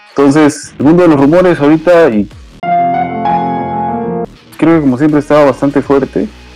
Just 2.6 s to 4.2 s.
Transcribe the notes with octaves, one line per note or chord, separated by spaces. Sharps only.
F3 F5
C3
F2 F#5
A3
F3 G#5
C3
F2
A3
A#3
F3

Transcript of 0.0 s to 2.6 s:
Entonces, el mundo de los rumores ahorita, y